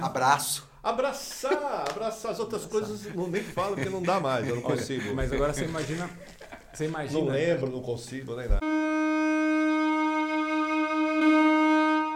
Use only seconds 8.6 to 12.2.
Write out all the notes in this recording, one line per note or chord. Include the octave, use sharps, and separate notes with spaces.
D#4
D#4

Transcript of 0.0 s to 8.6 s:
abraço. Abraçar, abraçar as outras coisas, não, nem falo porque não dá mais, eu não consigo. Mas agora você imagina. Você imagina não lembro, não consigo, nem nada.